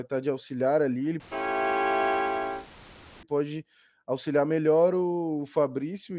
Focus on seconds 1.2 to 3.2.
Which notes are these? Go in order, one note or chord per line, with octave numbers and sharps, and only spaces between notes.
A3 C#4 E4 F4 G4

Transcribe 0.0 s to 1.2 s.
estar de auxiliar ali, ele